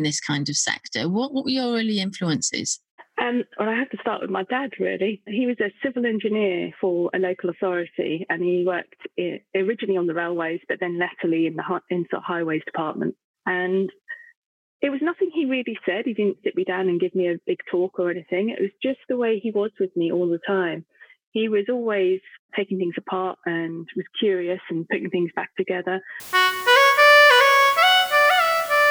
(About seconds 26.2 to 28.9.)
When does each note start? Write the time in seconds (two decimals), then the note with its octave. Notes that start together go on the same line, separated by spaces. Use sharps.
26.33 F#4
26.67 B4
26.76 C#5
26.98 D5
27.30 B4
27.40 C#5
27.77 E5
27.83 F#5
28.12 D5
28.30 F#5
28.41 E5
28.70 D5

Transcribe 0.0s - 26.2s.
this kind of sector. What, what were your early influences? Um, well, I have to start with my dad, really. He was a civil engineer for a local authority and he worked originally on the railways, but then latterly in the in the highways department. And it was nothing he really said. He didn't sit me down and give me a big talk or anything. It was just the way he was with me all the time. He was always taking things apart and was curious and putting things back together.